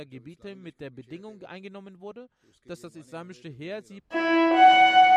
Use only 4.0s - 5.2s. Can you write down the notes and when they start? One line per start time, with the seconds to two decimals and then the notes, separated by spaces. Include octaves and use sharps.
4.13 E4
4.54 F#5